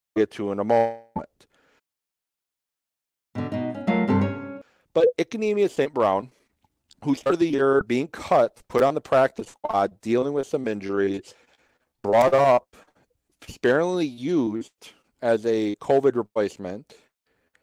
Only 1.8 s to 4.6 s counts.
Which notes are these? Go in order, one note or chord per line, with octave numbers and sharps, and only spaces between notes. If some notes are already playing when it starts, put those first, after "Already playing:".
B2 D3
B2 D#4
C#4
F#3 A3 A#3 F4 F5
G2 C3 C4 A4
C#4 C#5